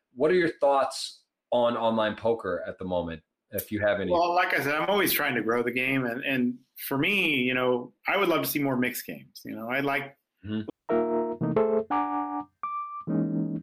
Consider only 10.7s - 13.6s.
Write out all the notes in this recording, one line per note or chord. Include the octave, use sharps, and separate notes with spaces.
A#3 D#4 F4 A#4 E5 A#5
C3 E3 A3 A#3 D#4
A3 G#4 A4 C5 E5
D4 F#5 G#5 A#5 D6
D6
E3 G#3 A#3 C#4 D#4